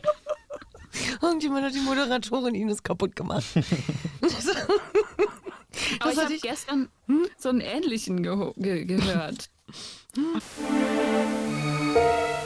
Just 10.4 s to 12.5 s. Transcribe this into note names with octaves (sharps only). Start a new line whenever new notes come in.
A3 C4 D4
D3 D#6 C#7
A#4 E5 F5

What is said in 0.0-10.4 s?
Irgendjemand hat die Moderatorin Ines kaputt gemacht. Aber ich hatte habe ich- gestern so einen ähnlichen ge gehört.